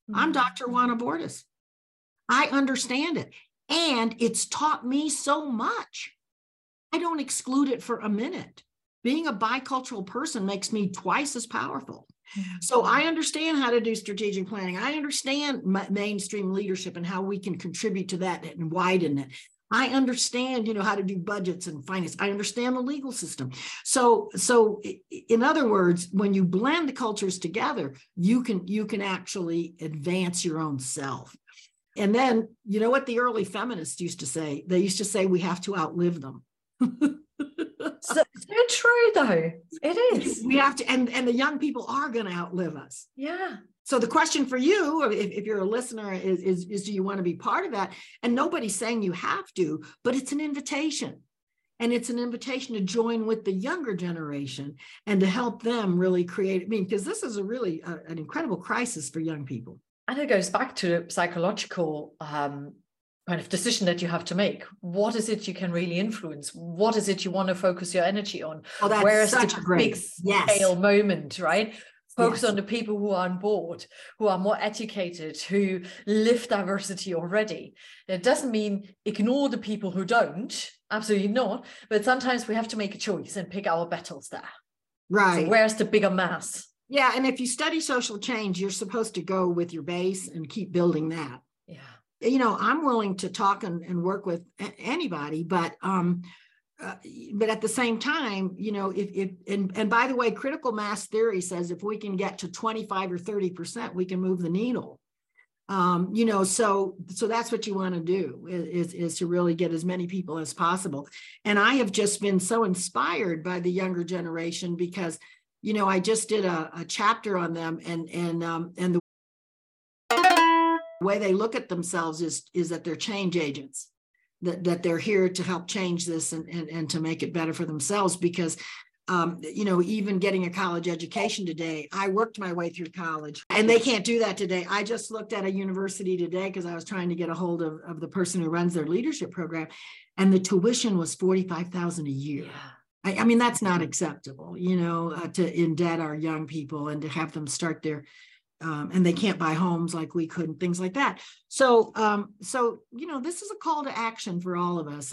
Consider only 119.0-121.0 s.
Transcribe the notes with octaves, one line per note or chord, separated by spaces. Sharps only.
A#3
F4
F#4
F4
E4